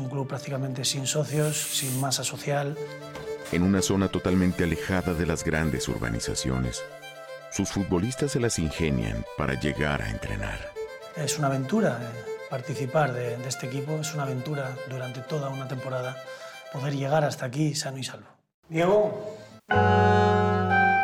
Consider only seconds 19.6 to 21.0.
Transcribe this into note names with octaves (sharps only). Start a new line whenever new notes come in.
G2 F#3 G#3 B4 F#5 G#5
G5